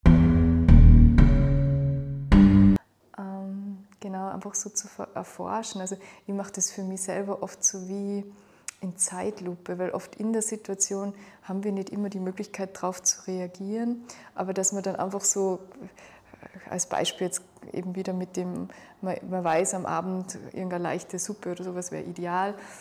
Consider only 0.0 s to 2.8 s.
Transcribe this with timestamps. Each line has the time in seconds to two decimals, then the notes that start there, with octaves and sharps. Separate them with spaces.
0.06 E2
0.68 D#1
1.18 C#3
2.32 G2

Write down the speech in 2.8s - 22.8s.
Ähm, genau, einfach so zu erforschen. Also ich mache das für mich selber oft so wie in Zeitlupe, weil oft in der Situation haben wir nicht immer die Möglichkeit, darauf zu reagieren, aber dass man dann einfach so äh, als Beispiel jetzt eben wieder mit dem, man, man weiß am Abend irgendeine leichte Suppe oder sowas wäre ideal